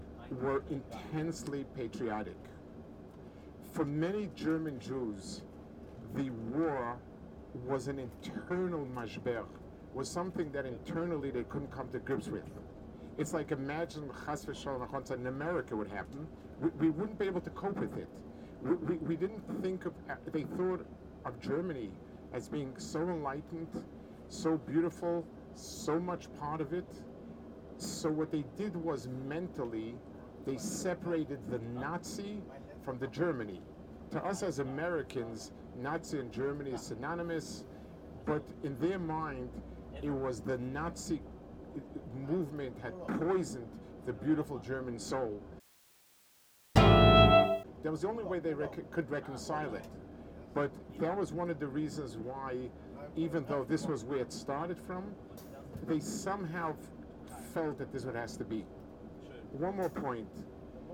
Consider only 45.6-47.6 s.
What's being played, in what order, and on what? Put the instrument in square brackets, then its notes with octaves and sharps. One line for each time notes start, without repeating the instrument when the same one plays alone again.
[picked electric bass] A1 G#2 [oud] D3 G3 F4 [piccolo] E5